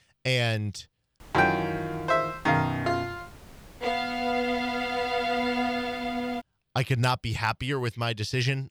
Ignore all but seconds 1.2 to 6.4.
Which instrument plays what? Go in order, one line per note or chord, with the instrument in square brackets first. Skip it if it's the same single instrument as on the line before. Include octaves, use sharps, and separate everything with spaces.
[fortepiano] F#2 G5 [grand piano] D#3 E3 F4
[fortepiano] C5 E5
[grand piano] F#2 B2 [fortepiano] D#3 F5
[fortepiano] F4
[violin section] B3 F5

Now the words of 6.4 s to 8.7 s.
I could not be happier with my decision.